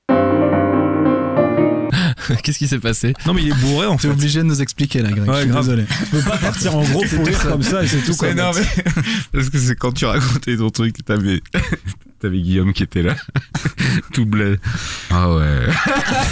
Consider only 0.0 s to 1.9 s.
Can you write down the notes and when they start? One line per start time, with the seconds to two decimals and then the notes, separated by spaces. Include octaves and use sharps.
0.09 G2 C4
0.30 D#3
0.41 D4
0.52 G2
0.72 D#3 C4
0.94 D#3
1.05 C4
1.15 D#3
1.36 A#2 D4
1.57 A#2 D#4